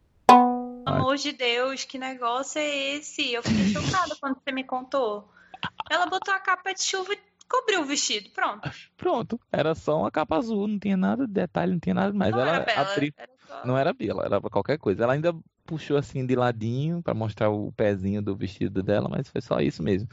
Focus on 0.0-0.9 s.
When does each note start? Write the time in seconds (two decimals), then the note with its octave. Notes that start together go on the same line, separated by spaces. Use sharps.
0.29 B3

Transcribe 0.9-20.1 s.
amor de Deus, que negócio é esse? Eu fiquei chocada quando você me contou. Ela botou a capa de chuva e cobriu o vestido. Pronto. Pronto, era só uma capa azul, não tinha nada de detalhe, não tinha nada mais. Não ela era bela. abriu. Era. Não era Bela, era qualquer coisa. Ela ainda puxou assim de ladinho pra mostrar o pezinho do vestido dela, mas foi só isso mesmo.